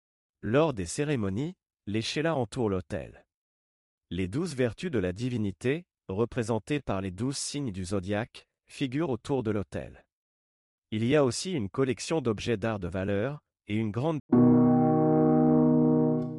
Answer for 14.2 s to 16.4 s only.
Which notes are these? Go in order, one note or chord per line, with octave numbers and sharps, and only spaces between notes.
B2 D#3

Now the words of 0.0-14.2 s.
Lors des cérémonies, les Shélas entourent l'autel. Les douze vertus de la divinité, représentées par les douze signes du zodiaque, figurent autour de l'autel. Il y a aussi une collection d'objets d'art de valeur, et une grande